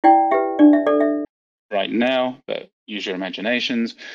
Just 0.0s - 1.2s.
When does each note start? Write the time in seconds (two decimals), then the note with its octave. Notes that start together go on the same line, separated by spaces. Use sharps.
0.04 E4 D5 G5
0.31 G4 B4 E5
0.59 D4 D5
0.73 E5
0.87 A4 D5
1.01 E5